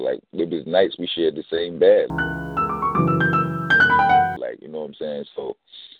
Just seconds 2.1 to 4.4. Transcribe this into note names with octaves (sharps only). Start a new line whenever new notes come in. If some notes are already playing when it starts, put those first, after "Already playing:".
Already playing: C#2 C#3 E3
F#6
E6
D6
C#6
F#2 C#3 E3 D6
E6
G6
E6
G6
F#6
B5
G5
F#5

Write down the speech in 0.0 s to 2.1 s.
Like, it was nights we shared the same bed.